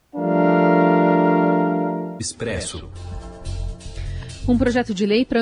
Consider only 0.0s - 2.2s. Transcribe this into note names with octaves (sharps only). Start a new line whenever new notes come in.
F3 G3 A3 D4 A#4 F5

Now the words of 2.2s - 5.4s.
Expresso. Um projeto de lei para